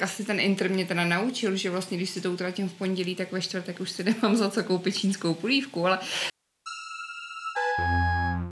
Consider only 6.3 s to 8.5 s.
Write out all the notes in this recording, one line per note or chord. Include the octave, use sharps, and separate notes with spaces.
E6 F6
B4 G#5 A5
F2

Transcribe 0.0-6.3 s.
asi ten intr mě teda naučil, že vlastně, když si to utratím v pondělí, tak ve čtvrtek už si nemám za co koupit čínskou polívku, ale,